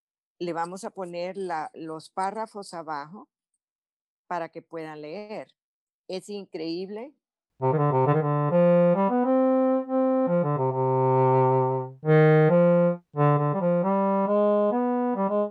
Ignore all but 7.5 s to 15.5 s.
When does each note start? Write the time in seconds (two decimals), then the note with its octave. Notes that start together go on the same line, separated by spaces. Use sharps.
7.62 C3
7.73 D#3
7.77 D3
7.92 C3
8.07 D3
8.14 D#3
8.22 D3
8.51 F3
8.95 G3
9.10 B3
9.25 C4
9.84 C4
10.28 F3
10.44 D3
10.58 C3
10.72 C3
12.05 D#3
12.50 F3
13.16 D3
13.38 D3
13.54 G3
13.61 F3
13.83 G3
14.27 G#3
14.71 B3
15.16 G3
15.29 G#3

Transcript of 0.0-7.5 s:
le vamos a poner los párrafos abajo para que puedan leer. Es increíble